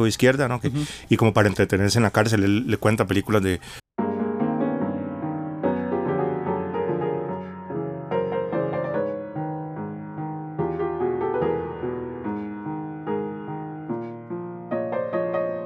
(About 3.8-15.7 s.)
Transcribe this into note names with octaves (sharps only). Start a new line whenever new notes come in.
G2 G#3 A#3
G#3 A#3
D#3 A#3 C4
B3 C#4
G2
D#3
F#2 B3 C#4
F4 G4
D3 F3 G4
F#4 G#4
F#2 G4 A4
G#4 A#4
D3 F3
G#4 A#4
F#2
C#3 E3
F#2 A#4 C5
A#4 C5
C#3 E3 C5 D5
C5 D5
D5
G#2 B4 C#5
D#3
G#2
D#3
E2 F4 G4
F4 G4
B2 F#4 G#4
G4 A4
B4
E2 G#4 A#4
B2
G#2
D#3
G#2 G#4 A#4
D#3
A#2
F3
A#2 C#5 D#5
C5 D5
F3 C#5 D#5
C#5 D#5